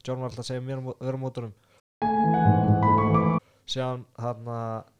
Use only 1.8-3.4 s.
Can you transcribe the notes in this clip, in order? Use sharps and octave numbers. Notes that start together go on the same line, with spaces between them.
A3 G#5
E3
F#5
G#2
G#2
A3 B5
C#6
E3
D6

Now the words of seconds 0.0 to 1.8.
John var alltaf að segja mér að vera á mótunum.